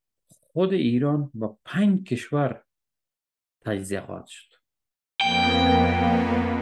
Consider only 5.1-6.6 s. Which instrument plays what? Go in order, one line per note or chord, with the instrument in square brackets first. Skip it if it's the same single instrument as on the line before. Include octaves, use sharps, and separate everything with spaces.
[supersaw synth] F2 A#3 B3 [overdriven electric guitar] G5